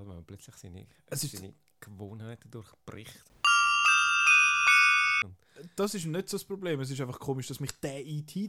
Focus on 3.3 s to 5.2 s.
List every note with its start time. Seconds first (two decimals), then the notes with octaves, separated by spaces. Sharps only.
3.44 D6 F6 F7
3.85 D#6 G6 E7
4.26 D#6 F#6 D#7
4.67 D6 F#6 C#7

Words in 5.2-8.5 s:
Und Das ist nicht so das Problem, es ist einfach komisch, dass mich der E.T.